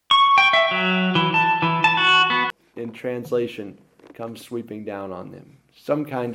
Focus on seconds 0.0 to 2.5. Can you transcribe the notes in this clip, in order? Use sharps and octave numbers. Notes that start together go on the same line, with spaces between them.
C#6
G5
E5
F#3
E3
A5
E3
A5
F#4
B3